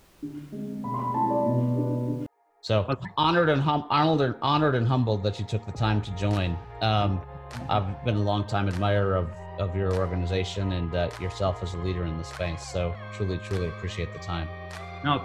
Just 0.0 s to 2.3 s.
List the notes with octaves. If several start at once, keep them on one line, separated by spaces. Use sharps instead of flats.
D3
G#3 C4
B2 B5
C6
B5
G#3 C4 E4 A5
D5
B2
B3 D4
D3